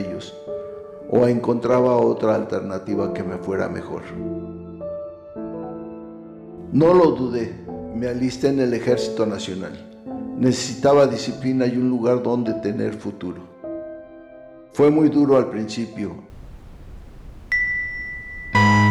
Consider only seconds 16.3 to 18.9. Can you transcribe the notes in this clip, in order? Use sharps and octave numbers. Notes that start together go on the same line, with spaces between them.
B6
G#2 B5